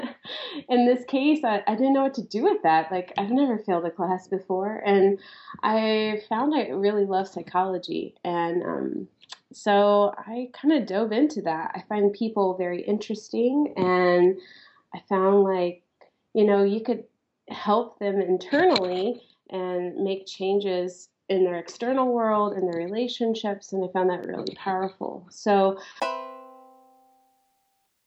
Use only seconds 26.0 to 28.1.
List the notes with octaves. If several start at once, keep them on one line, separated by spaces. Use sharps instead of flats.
C4 B4 E5 B5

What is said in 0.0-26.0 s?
in this case, I, I didn't know what to do with that. Like, I've never failed a class before. And I found I really love psychology. And um, so I kind of dove into that. I find people very interesting. And I found like, you know, you could help them internally and make changes in their external world and their relationships. And I found that really powerful. So,